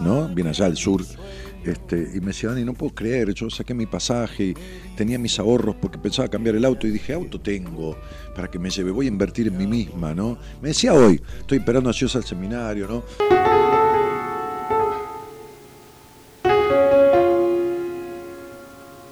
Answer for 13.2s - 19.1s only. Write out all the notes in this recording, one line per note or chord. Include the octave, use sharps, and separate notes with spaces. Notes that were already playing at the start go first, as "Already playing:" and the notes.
Already playing: G#4
F#4
A4
G#4
A4
G#4
A4
G#4
F#4
G#4
C#4
C#4
F4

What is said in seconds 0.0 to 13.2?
¿no? Viene allá al sur. Este, y me decía, Dani, no puedo creer, yo saqué mi pasaje y tenía mis ahorros porque pensaba cambiar el auto y dije, auto tengo para que me lleve, voy a invertir en mí misma, ¿no? Me decía hoy, estoy esperando ansiosa al seminario, ¿no?